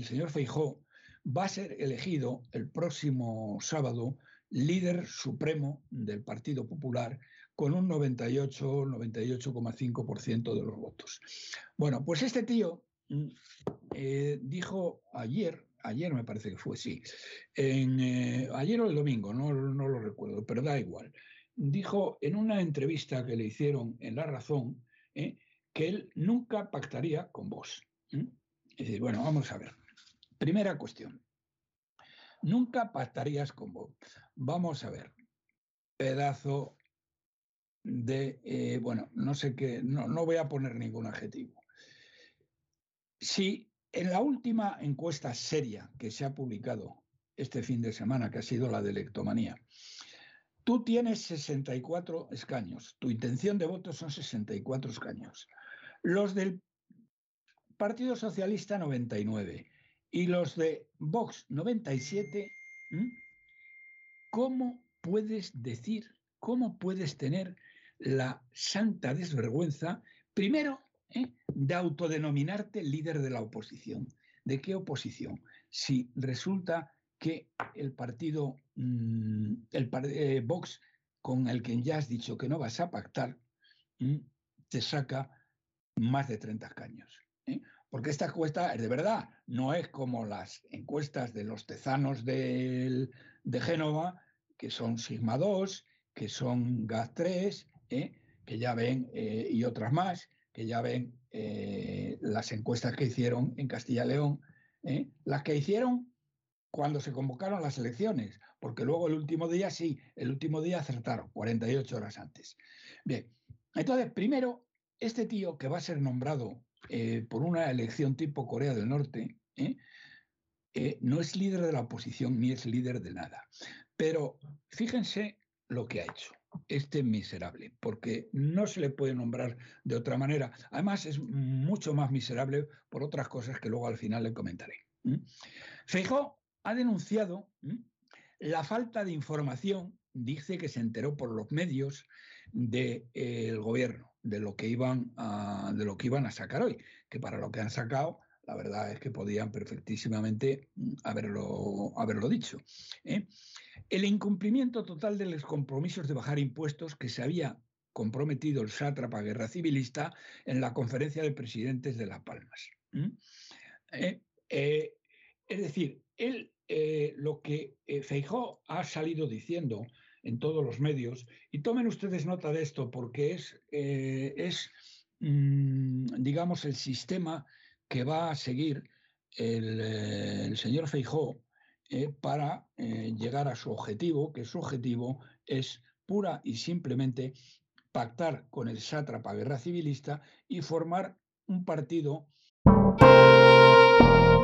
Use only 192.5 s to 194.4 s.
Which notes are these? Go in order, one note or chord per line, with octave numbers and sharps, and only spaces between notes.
D1 G3 A3
C3 A3 A#4 C5
E1 A#3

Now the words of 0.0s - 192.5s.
señor Feijó, va a ser elegido el próximo sábado líder supremo del Partido Popular con un 98, 98,5% de los votos. Bueno, pues este tío eh, dijo ayer, ayer me parece que fue, sí, eh, ayer o el domingo, no, no lo recuerdo, pero da igual, dijo en una entrevista que le hicieron en La Razón eh, que él nunca pactaría con vos. Es decir, bueno, vamos a ver. Primera cuestión. Nunca pactarías con vos. Vamos a ver. Pedazo de, bueno, no sé qué, no, no voy a poner ningún adjetivo. Si en la última encuesta seria que se ha publicado este fin de semana, que ha sido la de electomanía, tú tienes 64 escaños, tu intención de voto son 64 escaños, los del Partido Socialista 99 y los de Vox 97, ¿cómo puedes decir, cómo puedes tener la santa desvergüenza, primero, ¿eh? de autodenominarte líder de la oposición. ¿De qué oposición? Si resulta que el partido, mm, el eh, Vox, con el que ya has dicho que no vas a pactar, mm, te saca más de 30 escaños. ¿eh? Porque esta encuesta es de verdad, no es como las encuestas de los tezanos de Génova, que son Sigma 2, que son GAS 3, que ya ven, y otras más, que ya ven eh, las encuestas que hicieron en Castilla y León, ¿eh? las que hicieron cuando se convocaron las elecciones, porque luego el último día sí, el último día acertaron, 48 horas antes. Bien, entonces, primero, este tío que va a ser nombrado eh, por una elección tipo Corea del Norte, no es líder de la oposición ni es líder de nada. Pero fíjense lo que ha hecho este miserable, porque no se le puede nombrar de otra manera. Además, es mucho más miserable por otras cosas que luego al final le comentaré. Feijó ha denunciado la falta de información, dice que se enteró por los medios del gobierno, de lo, que iban a, de lo que iban a sacar hoy, que para lo que han sacado la verdad es que podían perfectísimamente mm, haberlo, haberlo dicho. ¿eh? El incumplimiento total de los compromisos de bajar impuestos que se había comprometido el sátrapa guerra civilista en la conferencia de presidentes de Las Palmas. ¿Eh? Eh, es decir, él lo que Feijó ha salido diciendo en todos los medios, y tomen ustedes nota de esto porque es, es mm, digamos, el sistema que va a seguir el, eh, señor Feijó eh, para eh, llegar a su objetivo, que su objetivo es pura y simplemente pactar con el sátrapa guerra civilista y formar un partido